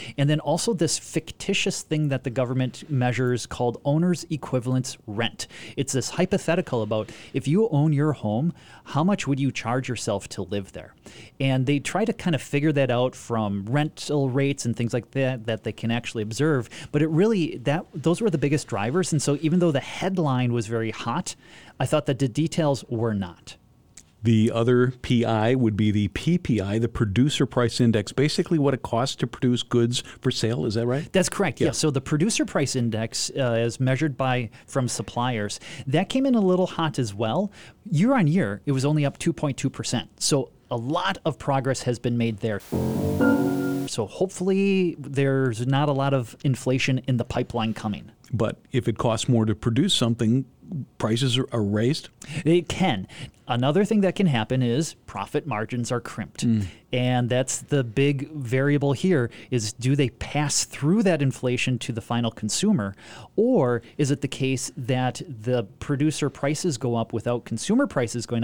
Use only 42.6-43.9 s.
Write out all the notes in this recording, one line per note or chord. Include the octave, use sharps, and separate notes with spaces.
F1
G1
A#1 C#4 D4 B4 F6
C#3 F#3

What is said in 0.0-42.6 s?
And then also this fictitious thing that the government measures called owner's equivalent rent. It's this hypothetical about if you own your home, how much would you charge yourself to live there? And they try to kind of figure that out from rental rates and things like that that they can actually observe. But it really that those were the biggest drivers. And so even though the headline was very hot, I thought that the details were not. The other PI would be the PPI, the Producer Price Index, basically what it costs to produce goods for sale. Is that right? That's correct. Yeah. yeah. So the Producer Price Index, uh, as measured by from suppliers, that came in a little hot as well. Year on year, it was only up 2.2 percent. So a lot of progress has been made there.